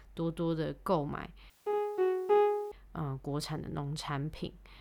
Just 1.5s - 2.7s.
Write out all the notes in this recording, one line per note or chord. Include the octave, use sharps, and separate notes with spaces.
G#4
F#4
G#4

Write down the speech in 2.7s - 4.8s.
嗯，国产的农产品。